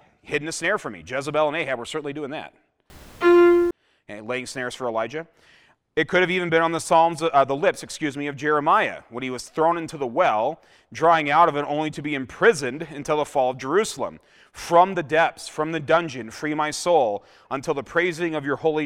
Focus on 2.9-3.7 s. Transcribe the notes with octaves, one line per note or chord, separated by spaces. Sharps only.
F4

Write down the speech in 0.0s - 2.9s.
hidden a snare for me. Jezebel and ahab were certainly doing that.